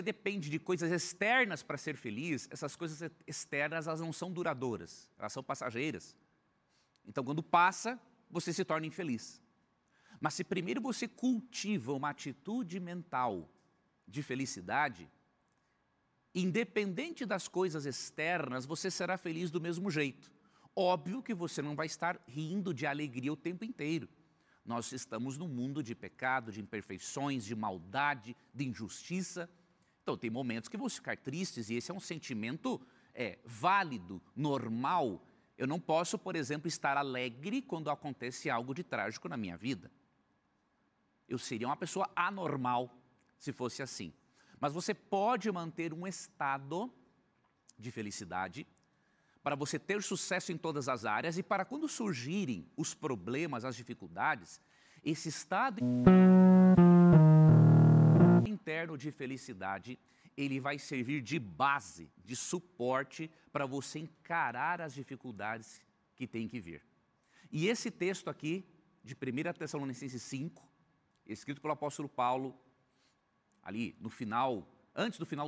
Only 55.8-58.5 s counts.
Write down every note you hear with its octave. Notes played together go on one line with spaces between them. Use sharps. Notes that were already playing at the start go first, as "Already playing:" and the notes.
Already playing: B2
F#3
F3
D#3
A#2
E3
F3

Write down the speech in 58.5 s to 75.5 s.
interno de felicidade, ele vai servir de base, de suporte para você encarar as dificuldades que tem que vir. E esse texto aqui de 1 Tessalonicenses 5, escrito pelo apóstolo Paulo, ali no final, antes do final